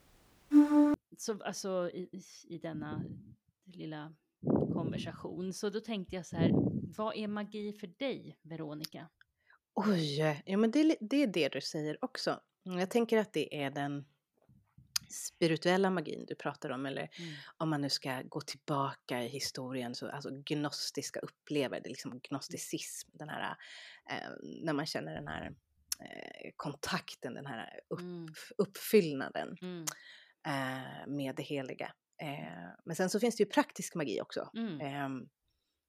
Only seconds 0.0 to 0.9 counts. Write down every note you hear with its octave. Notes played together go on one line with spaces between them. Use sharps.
D4